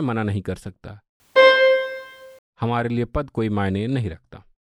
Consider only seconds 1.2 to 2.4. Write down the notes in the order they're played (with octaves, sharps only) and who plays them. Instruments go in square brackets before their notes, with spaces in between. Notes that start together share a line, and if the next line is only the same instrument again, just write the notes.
[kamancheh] C5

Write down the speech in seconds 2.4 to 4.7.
हमारे लिए पद कोई मायने नहीं रखता।